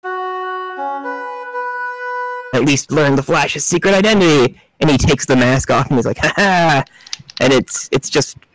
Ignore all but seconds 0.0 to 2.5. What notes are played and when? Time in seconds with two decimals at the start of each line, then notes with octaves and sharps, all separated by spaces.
0.04 F#4
0.78 C#4
1.04 B4
1.53 B4